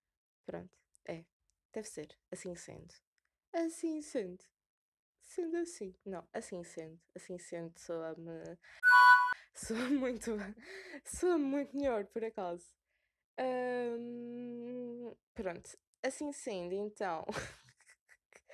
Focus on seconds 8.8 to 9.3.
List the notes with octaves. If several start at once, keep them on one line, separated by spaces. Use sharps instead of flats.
B5 C#6 F#6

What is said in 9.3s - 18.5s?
soa muito, soa muito melhor, por acaso. Hum, pronto, assim sendo, então,